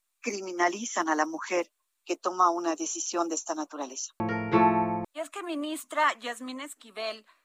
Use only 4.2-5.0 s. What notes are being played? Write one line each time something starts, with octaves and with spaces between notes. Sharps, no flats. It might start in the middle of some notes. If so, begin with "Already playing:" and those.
Already playing: A2 F3 A3 C#5
A#4
A2 F3 A3 C#5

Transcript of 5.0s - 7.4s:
Y es que, ministra Yasmín Esquivel,